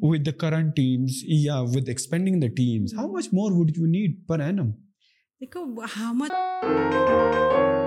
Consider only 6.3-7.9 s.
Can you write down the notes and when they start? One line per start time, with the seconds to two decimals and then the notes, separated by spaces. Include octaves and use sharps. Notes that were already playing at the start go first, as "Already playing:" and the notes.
Already playing: F#4
6.62 F2 D#3 A4
6.77 A#4
6.92 C5
7.07 D#2 D#3 C5
7.19 A#4
7.32 C5
7.50 F2 D#3 C#5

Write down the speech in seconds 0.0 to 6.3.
with the current teams, with expanding the teams. How much more would you need per annum? دیکھو